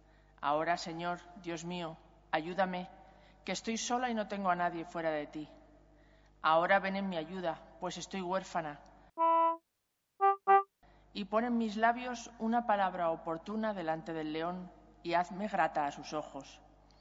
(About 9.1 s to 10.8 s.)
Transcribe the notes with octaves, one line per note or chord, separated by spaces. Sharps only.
E4
G4
G4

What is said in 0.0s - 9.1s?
Ahora, Señor, Dios mío, ayúdame, que estoy sola y no tengo a nadie fuera de ti. Ahora ven en mi ayuda, pues estoy huérfana,